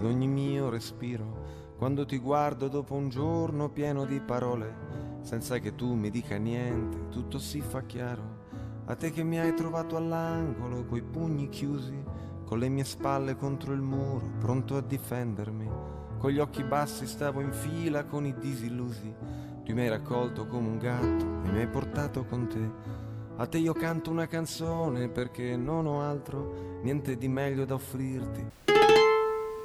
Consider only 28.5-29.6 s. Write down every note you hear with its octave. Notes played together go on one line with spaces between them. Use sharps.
G#4
A4
G#5
A4
C6